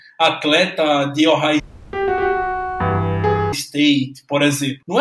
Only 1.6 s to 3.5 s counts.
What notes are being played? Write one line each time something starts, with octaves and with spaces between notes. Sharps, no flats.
G4
F#4
G4
F#4
G2 E3
G#4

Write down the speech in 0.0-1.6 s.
atleta de Ohio